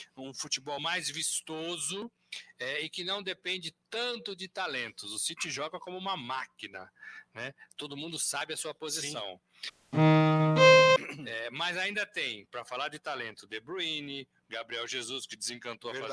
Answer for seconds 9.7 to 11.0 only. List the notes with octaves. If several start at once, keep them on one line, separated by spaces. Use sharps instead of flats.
D#3
C5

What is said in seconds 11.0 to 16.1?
É, mas ainda tem, para falar de talento, De Bruyne, Gabriel Jesus, que desencantou Verdade.